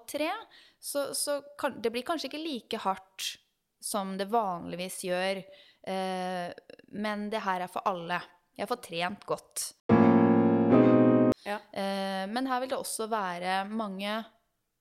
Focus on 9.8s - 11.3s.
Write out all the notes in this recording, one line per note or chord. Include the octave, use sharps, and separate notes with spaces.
A2 F3 A#3 C#4
B2 G#3 C4 D#4